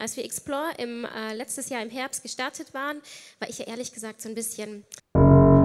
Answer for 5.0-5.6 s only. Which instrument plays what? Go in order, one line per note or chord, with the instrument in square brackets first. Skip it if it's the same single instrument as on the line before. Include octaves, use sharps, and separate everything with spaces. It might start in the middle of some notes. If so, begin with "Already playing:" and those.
[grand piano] F#1